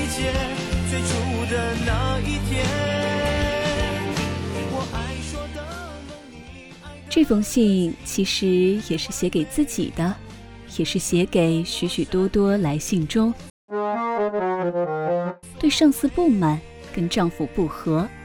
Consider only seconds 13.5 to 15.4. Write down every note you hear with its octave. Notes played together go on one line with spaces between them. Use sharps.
G#3
A#3
G#3
G#3
F#3
F3
F3
D#3
F3
F#3